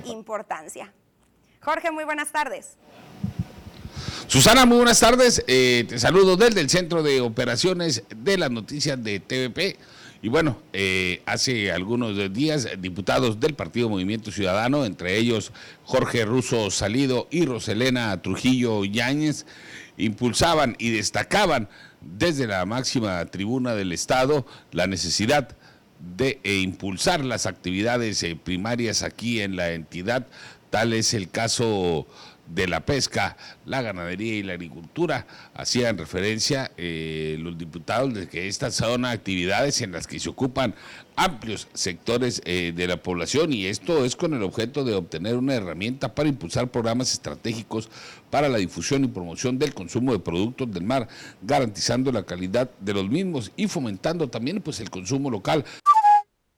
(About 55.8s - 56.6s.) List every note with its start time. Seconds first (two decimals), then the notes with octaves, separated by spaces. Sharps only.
55.87 D6
55.95 A5
56.03 G#5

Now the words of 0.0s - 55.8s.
importancia. Jorge, muy buenas tardes. Susana, muy buenas tardes. Eh, te saludo desde el Centro de Operaciones de las Noticias de TVP. Y bueno, eh, hace algunos días diputados del Partido Movimiento Ciudadano, entre ellos Jorge Russo Salido y Roselena Trujillo Yáñez, impulsaban y destacaban desde la máxima tribuna del Estado la necesidad de eh, impulsar las actividades primarias aquí en la entidad. Tal es el caso de la pesca, la ganadería y la agricultura. Hacían referencia eh, los diputados de que estas son actividades en las que se ocupan amplios sectores eh, de la población y esto es con el objeto de obtener una herramienta para impulsar programas estratégicos para la difusión y promoción del consumo de productos del mar, garantizando la calidad de los mismos y fomentando también pues el consumo local